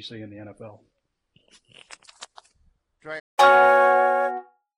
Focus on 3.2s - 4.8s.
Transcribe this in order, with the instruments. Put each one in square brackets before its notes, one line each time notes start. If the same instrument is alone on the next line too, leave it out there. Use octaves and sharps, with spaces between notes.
[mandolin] B3 F#4 C#6 [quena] C#5 [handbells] G#5 F6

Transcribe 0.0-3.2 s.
see in the NFL. Trey,